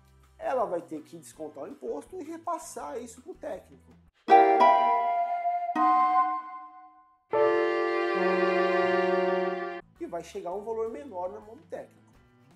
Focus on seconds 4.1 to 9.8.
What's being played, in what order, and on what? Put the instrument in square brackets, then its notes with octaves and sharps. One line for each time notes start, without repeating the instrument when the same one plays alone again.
[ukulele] E4 G4 G5 [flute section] A#4 D5 F5
[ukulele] E5 G5 B5 [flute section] F5
[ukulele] D#4 [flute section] F#5 C6 F#6
[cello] F4 G4 [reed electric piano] A4 D5
[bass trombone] F#3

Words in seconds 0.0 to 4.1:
ela vai ter que descontar o imposto e repassar isso para o técnico.